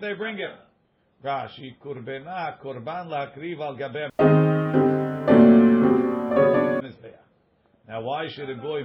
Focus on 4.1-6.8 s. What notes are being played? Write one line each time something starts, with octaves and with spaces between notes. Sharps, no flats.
D#3 G#3 C4 D#4 D#5
D3 G3 C4
A#2 F#3 A3 C4 D4 D5
B2 G3 C4
D5
C#3 F#3 B3 C#4 C#5
D4 D5